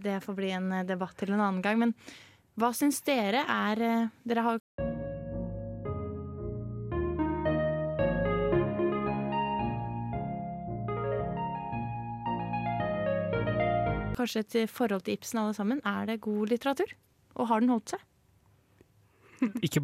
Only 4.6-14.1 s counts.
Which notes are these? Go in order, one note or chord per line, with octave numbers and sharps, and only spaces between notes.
A#1 G#2 D#3 A#3 C#5
G#1 G#2 F3 A#3
F2 C#3 G#3 G#4
A#1 A#2 G#3
D#2 D#3 G#3 F4
D#4
D#2 D#3 A#3 D#5
G#1 G#2 F3 A#3 C#5
G#4
C#2 C#3 G#3 F4
F4
G#4
C#2 C#3 G#3 G#5
A#5
A#1 A#2 A#3 G#5
C#2 C#3 F3 G#3 F5
A#1 A#2 G#3
G#4
A#4
C#5
D#5
C#2 C#3 F3 G#3 F5
A#5
G#5
A#1 A#2 A#3 G#5
A#1 A#2 F3 A#3 A#5
G#5
G#5
F5
G#2 F3 G#3 D#5
C#5
A#1 A#2 G#3 A#4
D#5
F5
G#1 G#2 D#3 G#3 A#4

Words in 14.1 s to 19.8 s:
kanskje et forhold til Ibsen alle sammen. Er det god litteratur? Og har den holdt seg? Ikke